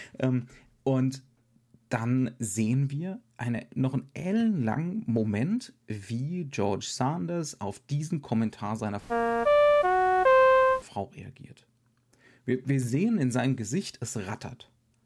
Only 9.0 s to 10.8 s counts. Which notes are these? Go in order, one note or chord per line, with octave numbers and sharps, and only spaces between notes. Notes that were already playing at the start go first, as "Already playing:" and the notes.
A#3
D5
F#4
C5